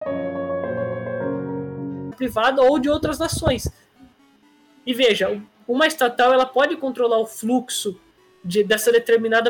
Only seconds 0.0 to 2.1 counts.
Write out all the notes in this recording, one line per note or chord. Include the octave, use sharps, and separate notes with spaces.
D#5
F#2 F3 C#5
C#5
C#5
A#2 F#3 C5
C#5
C#5
C5
F#2 C#3 F#3 A#4
A#4
F#2 C#3 F#3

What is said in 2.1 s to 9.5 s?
privada ou de outras nações. E veja, uma estatal ela pode controlar o fluxo de, dessa determinada